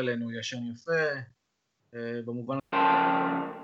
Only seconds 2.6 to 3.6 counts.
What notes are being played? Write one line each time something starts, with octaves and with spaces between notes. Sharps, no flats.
C#3 F3 A#4 G5 A5 C6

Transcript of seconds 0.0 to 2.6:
עלינו, הוא ישן יפה, במובן